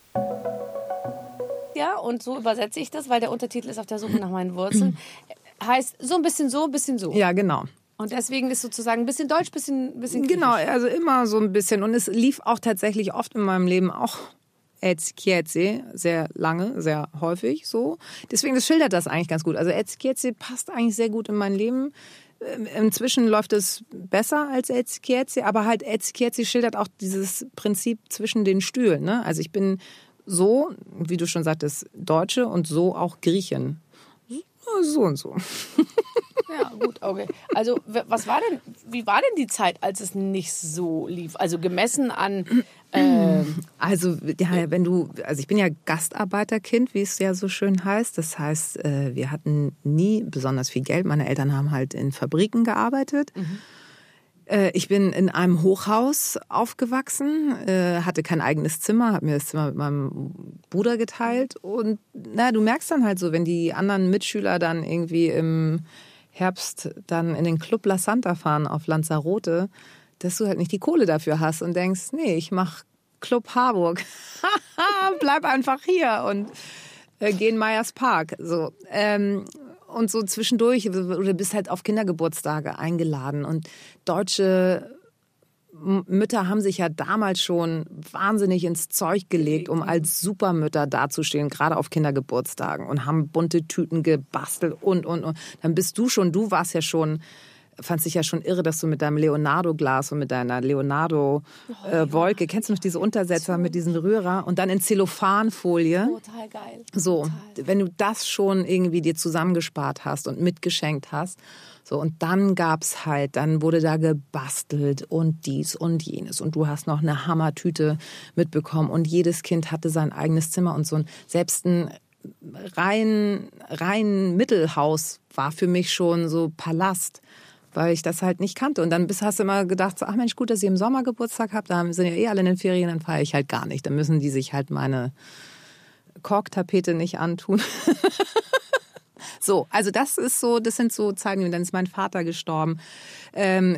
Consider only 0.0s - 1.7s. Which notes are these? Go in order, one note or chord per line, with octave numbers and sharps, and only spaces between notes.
B2 G#3 B3 C#5 F#5
B4 E5
B4 E5
C#5
C#5
C#5 F#5
B2 B3 C#5 F#5
B4
C#5